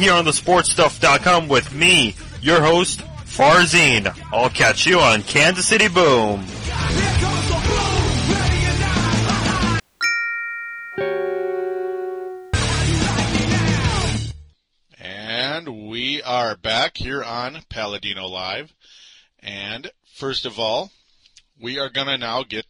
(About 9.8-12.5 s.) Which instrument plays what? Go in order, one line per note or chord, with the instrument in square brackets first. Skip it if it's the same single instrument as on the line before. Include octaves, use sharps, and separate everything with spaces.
[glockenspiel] F6 A#6 D7
[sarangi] F#4 [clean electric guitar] G4 C#5